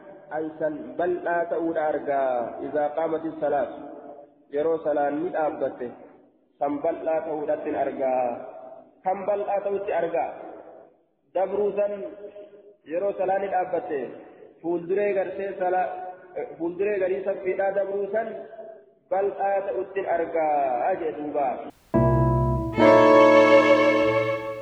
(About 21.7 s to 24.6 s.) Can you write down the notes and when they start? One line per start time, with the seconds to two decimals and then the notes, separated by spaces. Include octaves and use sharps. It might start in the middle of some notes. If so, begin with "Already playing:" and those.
21.94 C2 A#2 E4
22.78 A#2 D#4 E4 A4 C#5